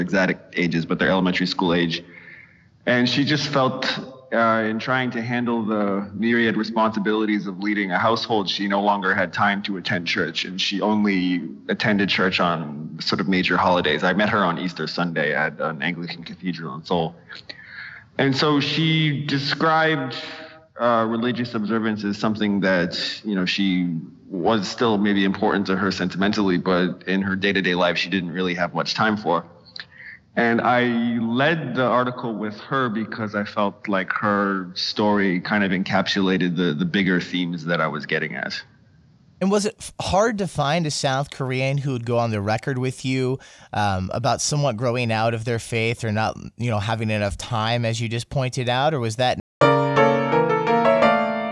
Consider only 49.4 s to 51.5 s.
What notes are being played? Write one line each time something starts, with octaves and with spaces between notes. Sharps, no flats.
C#3 A#4 D5
A#3 A4 C#5
E3 A#4
A4
A#3 A#4
C#5 E5
A3 D5 F5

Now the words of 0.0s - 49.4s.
exact ages, but they're elementary school age. And she just felt uh, in trying to handle the myriad responsibilities of leading a household, she no longer had time to attend church, and she only attended church on sort of major holidays. I met her on Easter Sunday at an Anglican cathedral in Seoul, and so she described uh, religious observance as something that you know she was still maybe important to her sentimentally, but in her day-to-day life she didn't really have much time for. And I led the article with her because I felt like her story kind of encapsulated the the bigger themes that I was getting at. And was it hard to find a South Korean who would go on the record with you um, about somewhat growing out of their faith or not, you know, having enough time, as you just pointed out, or was that